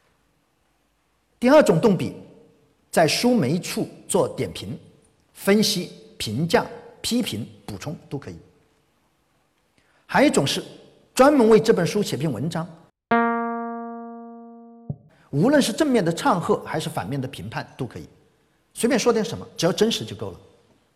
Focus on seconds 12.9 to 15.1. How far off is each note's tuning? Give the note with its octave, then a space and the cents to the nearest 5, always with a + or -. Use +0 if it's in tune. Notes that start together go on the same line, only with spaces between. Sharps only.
A#3 -5